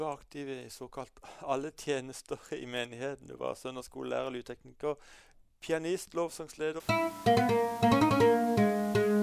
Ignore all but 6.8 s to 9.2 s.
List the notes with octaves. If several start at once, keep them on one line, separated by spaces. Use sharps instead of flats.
E4
A#3
B3
A#3
A#3
C#4
D#4
C#4
A#3
G#3
G#3